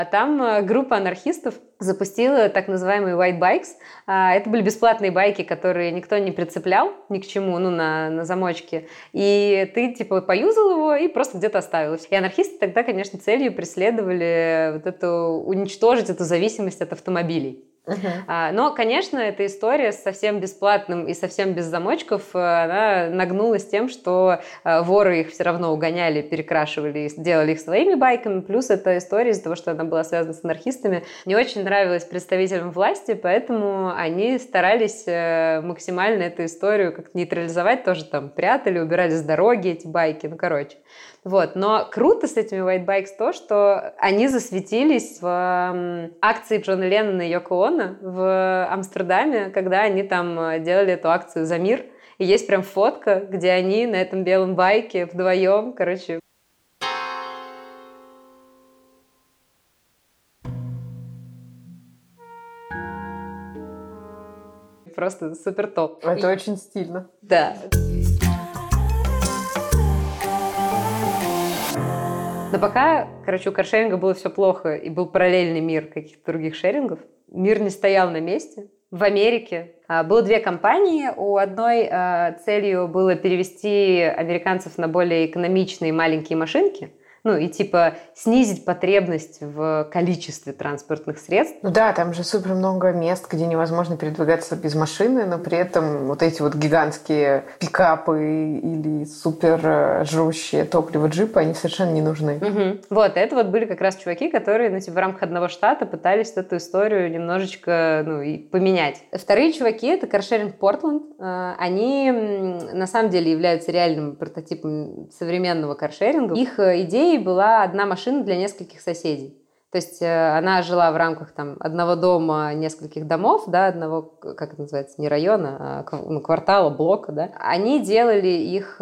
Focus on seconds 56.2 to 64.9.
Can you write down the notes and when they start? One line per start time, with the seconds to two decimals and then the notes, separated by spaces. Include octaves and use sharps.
56.81 C4 F#4 G#4 A4 A#5 C6
60.45 B2 F3
62.20 A#4
62.71 E2 G2 G3 F4 G#5 F#6 G#6
63.55 C4 D#4 A4
63.90 G#3